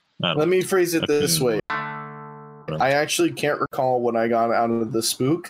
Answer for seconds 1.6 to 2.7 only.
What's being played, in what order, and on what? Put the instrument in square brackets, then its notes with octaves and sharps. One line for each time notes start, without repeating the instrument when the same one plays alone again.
[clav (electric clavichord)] D3 A3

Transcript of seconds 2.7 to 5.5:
I actually can't recall what I got out of the spook.